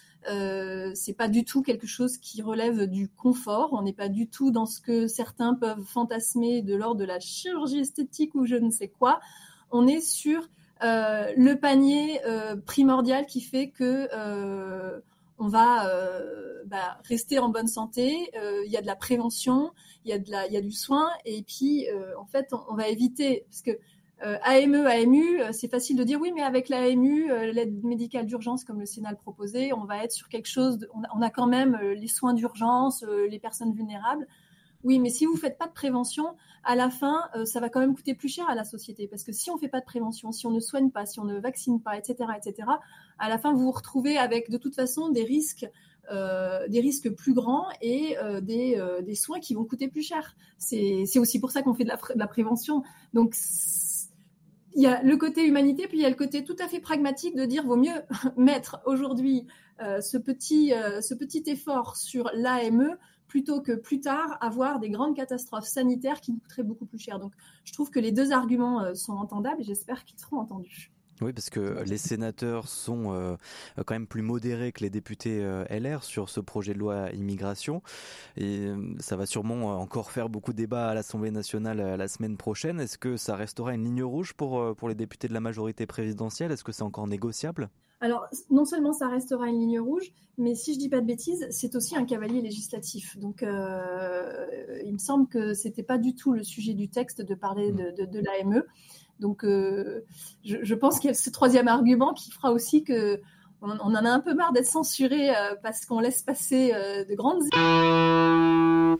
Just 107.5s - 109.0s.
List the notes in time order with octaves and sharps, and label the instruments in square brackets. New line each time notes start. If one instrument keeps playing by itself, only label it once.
[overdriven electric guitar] E3 B4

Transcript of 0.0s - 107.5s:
Euh, c'est pas du tout quelque chose qui relève du confort. On n'est pas du tout dans ce que certains peuvent fantasmer de l'ordre de la chirurgie esthétique ou je ne sais quoi. On est sur le panier euh, primordial qui fait que euh, on va bah, rester en bonne santé. Il y a de la prévention, il y a de la, il du soin, et puis en fait on, va éviter parce que AME, AMU, c'est facile de dire oui, mais avec l'AMU, l'aide médicale d'urgence, comme le Sénat le proposait, on va être sur quelque chose. De, on, a, quand même les soins d'urgence, les personnes vulnérables. Oui, mais si vous faites pas de prévention, à la fin, euh, ça va quand même coûter plus cher à la société. Parce que si on fait pas de prévention, si on ne soigne pas, si on ne vaccine pas, etc., etc., à la fin, vous vous retrouvez avec de toute façon des risques, euh, des risques plus grands et euh, des, soins qui vont coûter plus cher. C'est aussi pour ça qu'on fait de la, de prévention. Donc il y a le côté humanité, puis il y a le côté tout à fait pragmatique de dire vaut mieux mettre aujourd'hui ce ce petit effort sur l'AME plutôt que plus tard avoir des grandes catastrophes sanitaires qui nous coûteraient beaucoup plus cher. Donc je trouve que les deux arguments euh, sont entendables et j'espère qu'ils seront entendus. Oui, parce que les sénateurs sont euh, quand même plus modérés que les députés euh, LR sur ce projet de loi immigration. Et ça va sûrement encore faire beaucoup de débats à l'Assemblée nationale la semaine prochaine. Est-ce que ça restera une ligne rouge pour, pour les députés de la majorité présidentielle? Est-ce que c'est encore négociable? Alors, non seulement ça restera une ligne rouge, mais si je dis pas de bêtises, c'est aussi un cavalier législatif. Donc, euh, il me semble que c'était pas du tout le sujet du texte de parler de, l'AME. Donc, euh, je, pense qu'il y a ce troisième argument qui fera aussi que on, en a un peu marre d'être censuré euh, parce qu'on laisse passer de grandes